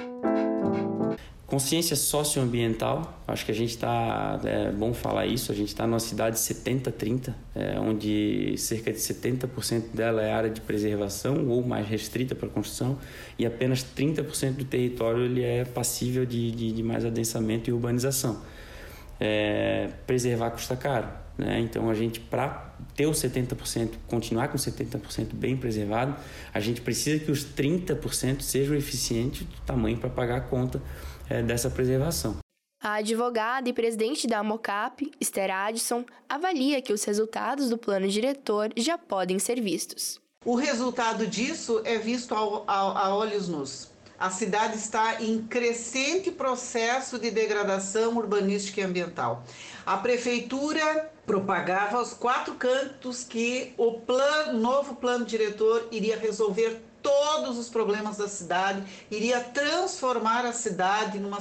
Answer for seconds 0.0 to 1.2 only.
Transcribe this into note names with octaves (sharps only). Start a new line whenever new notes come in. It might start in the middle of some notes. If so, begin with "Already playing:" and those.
Already playing: B3
A3 C4 E4 A4
A2 E3 G3
C3 E3 A3